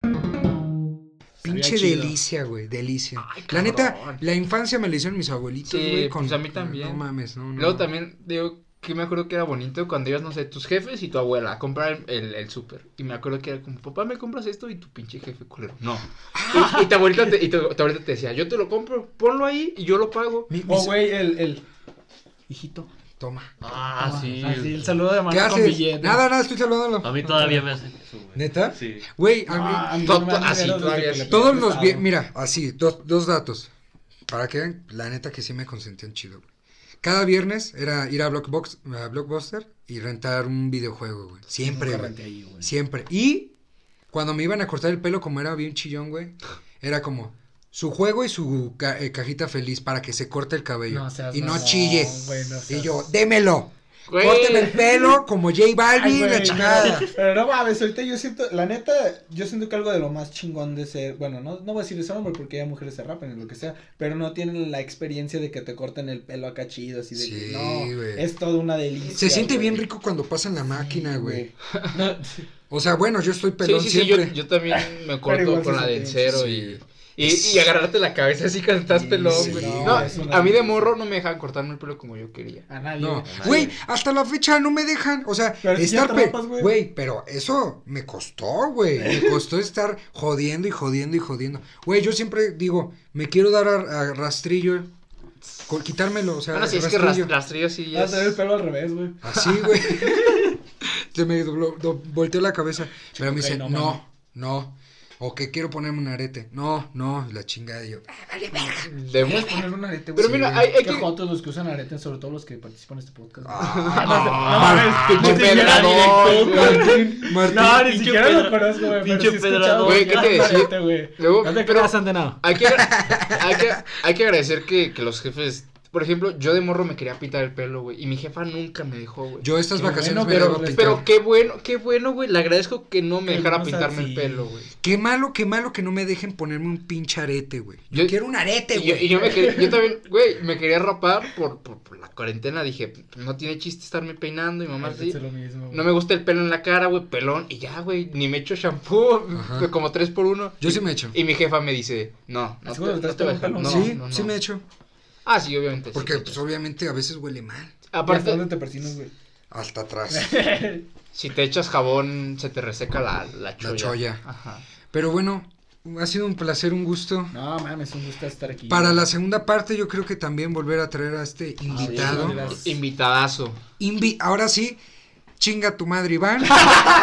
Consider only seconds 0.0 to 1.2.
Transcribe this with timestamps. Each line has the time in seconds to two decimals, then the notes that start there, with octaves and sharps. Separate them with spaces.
0.04 A#3
0.14 D#3
0.24 F3
0.34 C#4
0.44 D#3